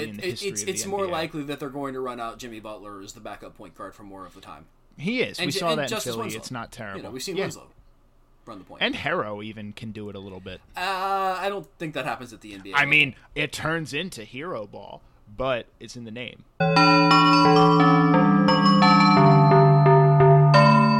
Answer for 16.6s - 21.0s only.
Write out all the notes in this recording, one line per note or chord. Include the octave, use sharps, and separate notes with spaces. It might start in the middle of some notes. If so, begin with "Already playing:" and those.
Already playing: E3 C#5
D4 B5
D4 C#6
B5
E3
D6
C#4
G3
G3 C#6
C#6
C#4 A5
A5
D3
D3
D3
D3
A3 B5